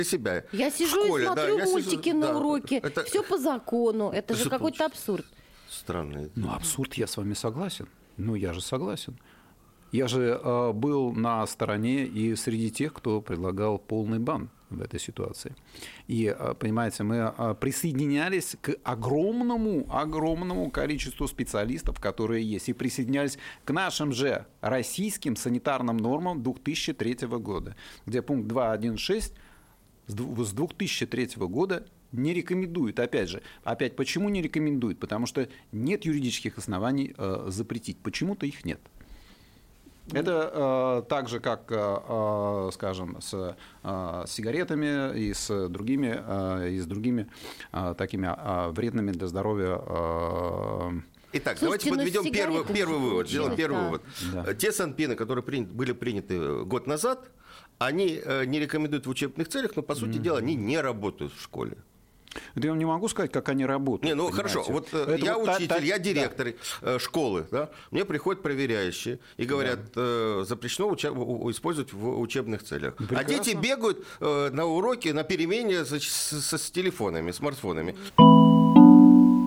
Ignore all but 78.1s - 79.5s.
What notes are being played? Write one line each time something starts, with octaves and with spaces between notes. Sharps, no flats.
E3 A3 C4 B5
F#3 B3 D4